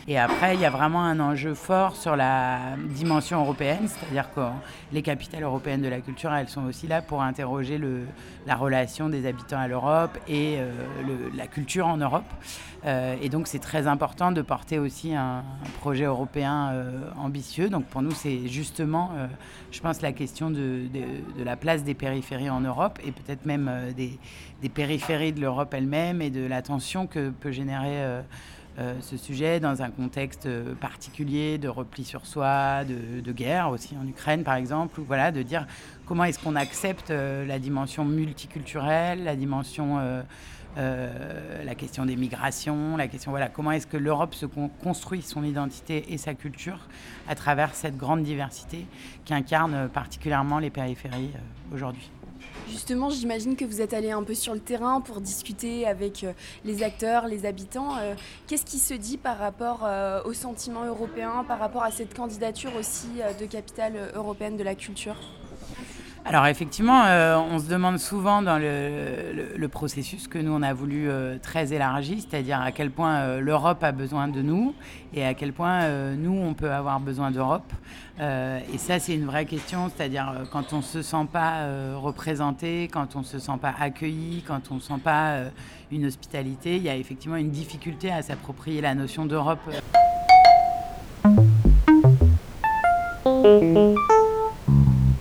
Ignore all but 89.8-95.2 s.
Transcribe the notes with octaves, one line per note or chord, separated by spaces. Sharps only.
F5
F#5
F5
G#3
A2
G1
D#4
C3
E2
A5
F5
C4
G#3
E3
G#3
D6
A4
C#2
C2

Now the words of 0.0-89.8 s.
Et après, il y a vraiment un enjeu fort sur la dimension européenne, c'est-à-dire que les capitales européennes de la culture, elles sont aussi là pour interroger la relation des habitants à l'Europe et euh, la culture en Europe. Euh, et donc c'est très important de porter aussi un, projet européen euh, ambitieux. Donc pour nous, c'est justement, je pense, la question de, la place des périphéries en Europe et peut-être même des, des, périphéries de l'Europe elle-même et de l'attention que peut générer euh, ce sujet dans un contexte euh, particulier de repli sur soi, de, guerre aussi en Ukraine par exemple, ou voilà, de dire comment est-ce qu'on accepte euh, la dimension multiculturelle, la dimension, la question des migrations, la question, voilà, comment est-ce que l'Europe se construit son identité et sa culture à travers cette grande diversité qui incarne particulièrement les périphéries aujourd'hui. Justement, j'imagine que vous êtes allé un peu sur le terrain pour discuter avec euh, les acteurs, les habitants. Euh, qu'est-ce qui se dit par rapport euh, au sentiment européen, par rapport à cette candidature aussi de capitale européenne de la culture? Alors effectivement, on se demande souvent dans le, processus que nous on a voulu très élargi, c'est-à-dire à quel point l'Europe a besoin de nous et à quel point nous on peut avoir besoin d'Europe. et ça c'est une vraie question, c'est-à-dire quand on se sent pas représenté, quand on se sent pas accueilli, quand on sent pas une hospitalité, il y a effectivement une difficulté à s'approprier la notion d'Europe